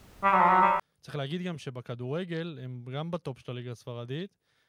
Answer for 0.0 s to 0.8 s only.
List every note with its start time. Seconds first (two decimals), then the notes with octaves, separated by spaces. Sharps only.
0.24 G3
0.33 F#3
0.41 F3
0.50 F#3
0.61 G3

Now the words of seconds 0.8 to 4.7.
צריך להגיד גם שבכדורגל הם גם בטופ של הליגה הספרדית,